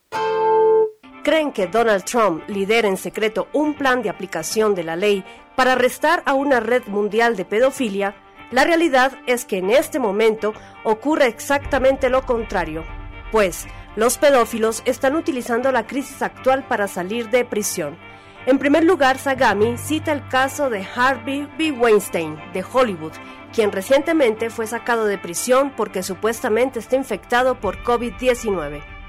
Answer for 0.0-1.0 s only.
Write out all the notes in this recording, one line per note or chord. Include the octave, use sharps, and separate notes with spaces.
A2 F3 A4 C5